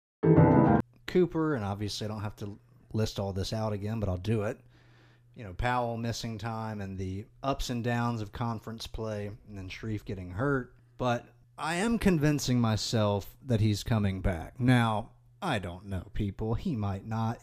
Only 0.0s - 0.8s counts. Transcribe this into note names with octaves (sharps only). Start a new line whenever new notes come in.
D#3 E3 G4 A4
C2 B3 D4
D#3 G#3 E4
D#2 F5 G5